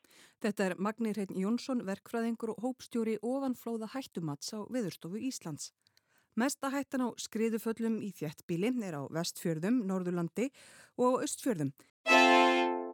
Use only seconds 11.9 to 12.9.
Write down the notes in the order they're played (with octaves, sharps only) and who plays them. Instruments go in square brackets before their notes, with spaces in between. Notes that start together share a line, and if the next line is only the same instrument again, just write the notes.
[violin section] C4 F4 A4 E5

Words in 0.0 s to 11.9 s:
Þetta er Magnir Hrein Jónsson, verkfræðingur og hópstjóri ofanflóða hættumats á Viðurstofu Íslands. Mesta hættan á skriðuföllum í þjettbíli er á vestfjörðum, Norðurlandi og á östfjörðum